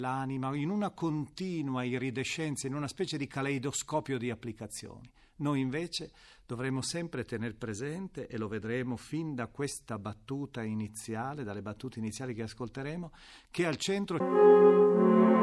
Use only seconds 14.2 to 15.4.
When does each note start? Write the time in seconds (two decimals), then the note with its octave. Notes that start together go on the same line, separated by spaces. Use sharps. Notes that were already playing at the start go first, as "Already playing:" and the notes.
Already playing: F#3 C4
14.32 G#4
14.94 F#3 A3 C4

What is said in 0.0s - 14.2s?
l'anima, in una continua iridescenza, in una specie di caleidoscopio di applicazioni. Noi invece dovremo sempre tenere presente, e lo vedremo fin da questa battuta iniziale, dalle battute iniziali che ascolteremo, che al centro